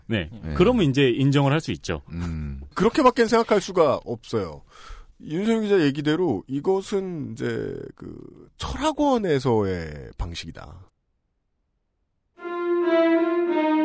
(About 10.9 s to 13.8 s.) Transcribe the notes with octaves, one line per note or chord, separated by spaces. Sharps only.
F4
E4
F4
D#4